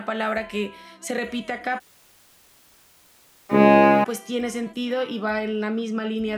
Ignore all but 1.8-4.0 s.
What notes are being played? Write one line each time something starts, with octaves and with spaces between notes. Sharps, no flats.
C#2 G#3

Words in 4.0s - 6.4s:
pues tiene sentido y va en la misma línea